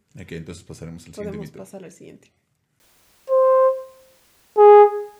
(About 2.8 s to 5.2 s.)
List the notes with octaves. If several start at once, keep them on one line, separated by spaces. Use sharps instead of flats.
C5
G#4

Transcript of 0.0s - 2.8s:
Ok, entonces pasaremos al siguiente. Podemos pasar al siguiente.